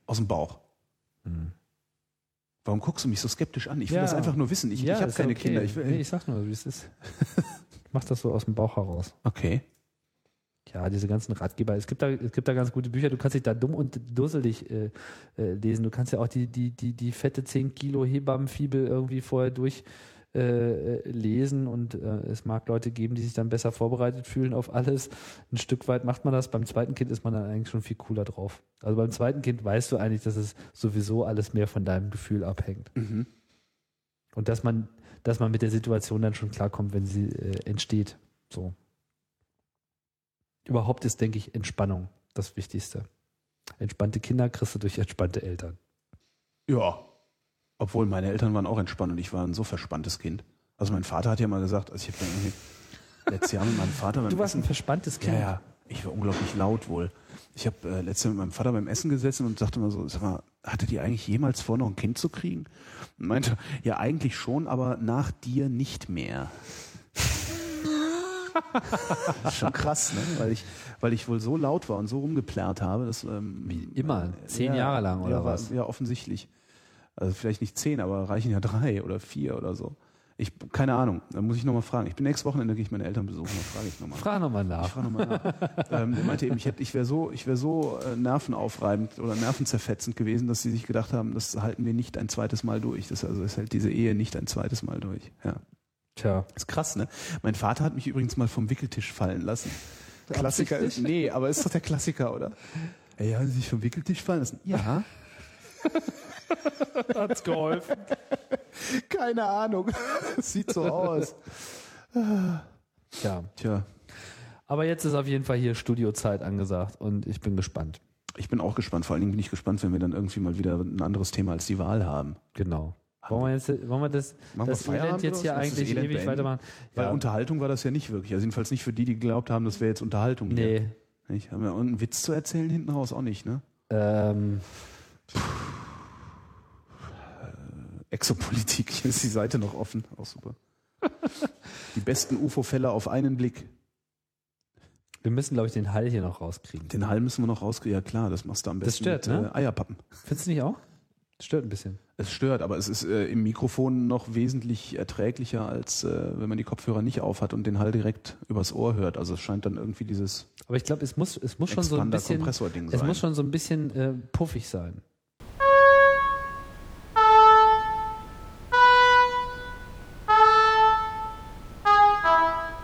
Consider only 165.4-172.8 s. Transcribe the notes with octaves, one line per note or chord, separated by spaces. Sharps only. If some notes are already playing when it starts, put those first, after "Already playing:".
C#5
A4
B4
A4
G#4
E4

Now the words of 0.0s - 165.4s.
aus dem Bauch. Mhm. Warum guckst du mich so skeptisch an? Ich will Ja. das einfach nur wissen. Ich, ich habe keine okay. Kinder. Ich will, nee, ich sag nur, wie es ist. ich mach das so aus dem Bauch heraus. okay. Ja, diese ganzen Ratgeber. Es gibt da, es gibt da ganz gute Bücher. Du kannst dich da dumm und dusselig äh, äh, lesen. Du kannst ja auch die, die, die, die fette 10 Kilo Hebammenfibel irgendwie vorher durch äh, äh, lesen und äh, es mag Leute geben, die sich dann besser vorbereitet fühlen auf alles. Ein Stück weit macht man das. Beim zweiten Kind ist man dann eigentlich schon viel cooler drauf. Also beim zweiten Kind weißt du eigentlich, dass es sowieso alles mehr von deinem Gefühl abhängt. Mhm. Und dass man, dass man mit der Situation dann schon klarkommt, wenn sie äh, entsteht. So. Überhaupt ist, denke ich, Entspannung das Wichtigste. Entspannte Kinder kriegst du durch entspannte Eltern. Ja. Obwohl meine Eltern waren auch entspannt und ich war ein so verspanntes Kind. Also mein Vater hat ja mal gesagt, also ich habe letztes Jahr mit meinem Vater beim Du warst ein verspanntes Kind. ja, ja, ich war unglaublich laut wohl. Ich habe äh, letztes Jahr mit meinem Vater beim Essen gesessen und sagte mal so, sag mal, hattet ihr eigentlich jemals vor, noch ein Kind zu kriegen? Und meinte, ja eigentlich schon, aber nach dir nicht mehr. Das ist schon krass, ne? Weil ich, weil ich wohl so laut war und so rumgeplärrt habe, dass ähm, Wie immer, zehn Jahre lang, oder ja, was? Ja, offensichtlich. Also vielleicht nicht zehn, aber reichen ja drei oder vier oder so. Ich, keine Ahnung, da muss ich nochmal fragen. Ich bin nächstes Wochenende, gehe ich meine Eltern besuchen, da frage ich nochmal. Frag nochmal Ich nach. frage nochmal nach. ähm, der meinte eben, ich, hätte, ich wäre so, ich wäre so äh, nervenaufreibend oder nervenzerfetzend gewesen, dass sie sich gedacht haben, das halten wir nicht ein zweites Mal durch. Das also es hält diese Ehe nicht ein zweites Mal durch. Ja. Tja. Ist krass, ne? Mein Vater hat mich übrigens mal vom Wickeltisch fallen lassen. Klassiker ist, nee, aber ist doch der Klassiker, oder? Ey, haben Sie sich vom Wickeltisch fallen lassen? Ja. Hat's geholfen. Keine Ahnung. Sieht so aus. Ja. Tja, Aber jetzt ist auf jeden Fall hier Studiozeit angesagt und ich bin gespannt. ich bin auch gespannt. Vor allen Dingen bin ich gespannt, wenn wir dann irgendwie mal wieder ein anderes Thema als die Wahl haben. Genau. Wollen wir jetzt, wollen wir das, Machen wir das Feierabend Event jetzt hier das eigentlich Elend ewig beenden? weitermachen? Weil Ja. Unterhaltung war das ja nicht wirklich. Also jedenfalls nicht für die, die geglaubt haben, das wäre jetzt Unterhaltung. hier. Nee. Nicht? Haben wir und einen Witz zu erzählen hinten raus auch nicht, ne? Ähm, Exopolitik, hier ist die Seite noch offen. Auch super. die besten UFO-Fälle auf einen Blick. wir müssen, glaube ich, den Hall hier noch rauskriegen. Den Hall müssen wir noch rauskriegen. Ja klar, das machst du am Das besten stört, mit ne? äh, Eierpappen. Findest du nicht auch? Stört ein bisschen. Es stört, aber es ist äh, im Mikrofon noch wesentlich erträglicher, als äh, wenn man die Kopfhörer nicht aufhat und den Hall direkt übers Ohr hört. Also es scheint dann irgendwie dieses Aber ich glaube, es muss, es muss schon so ein bisschen, es sein. muss schon so ein bisschen äh, puffig sein.